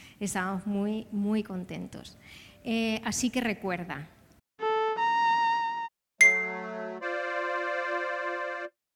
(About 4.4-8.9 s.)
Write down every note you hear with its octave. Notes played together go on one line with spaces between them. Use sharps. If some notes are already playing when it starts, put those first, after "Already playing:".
A4
A#5
F#3 A3 C7
F4 C5 D5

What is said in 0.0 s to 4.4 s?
Estamos muy, muy contentos. Eh, así que recuerda,